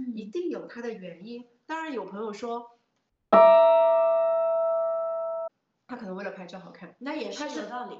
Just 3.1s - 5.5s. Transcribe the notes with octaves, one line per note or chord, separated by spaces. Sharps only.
E5 A#5 D6